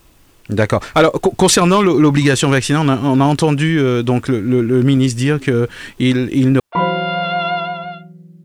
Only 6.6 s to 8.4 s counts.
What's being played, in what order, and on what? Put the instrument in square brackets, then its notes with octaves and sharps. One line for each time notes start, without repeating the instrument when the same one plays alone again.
[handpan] E3 F#3 [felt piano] C5 B5 [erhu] F5